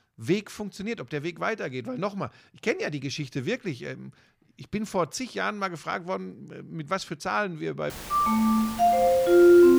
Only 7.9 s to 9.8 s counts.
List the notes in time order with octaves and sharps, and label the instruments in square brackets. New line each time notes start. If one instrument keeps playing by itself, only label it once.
[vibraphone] D6
A3
F5
C5
F4
C4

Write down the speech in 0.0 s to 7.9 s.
Weg funktioniert, ob der Weg weitergeht. Weil nochmal, ich kenne ja die Geschichte wirklich. Ich bin vor zig Jahren mal gefragt worden, äh, mit was für Zahlen wir bei